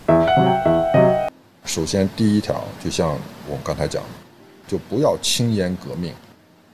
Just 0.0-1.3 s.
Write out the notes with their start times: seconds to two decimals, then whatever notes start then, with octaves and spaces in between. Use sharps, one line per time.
0.08 E2 E5
0.28 F#5
0.37 C3 F#3
0.46 G5
0.65 E2 E5
0.94 C3 F#3 D#5